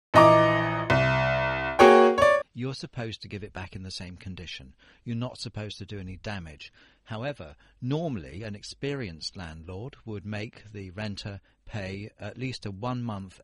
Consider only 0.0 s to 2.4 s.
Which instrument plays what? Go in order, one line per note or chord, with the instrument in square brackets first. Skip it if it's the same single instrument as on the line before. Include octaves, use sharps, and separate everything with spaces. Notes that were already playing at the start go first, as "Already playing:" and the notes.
[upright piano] A#1 E3 D#5 A#5 D6
C2
A#3 F#4 G#4 C#5 G5
C#5 D5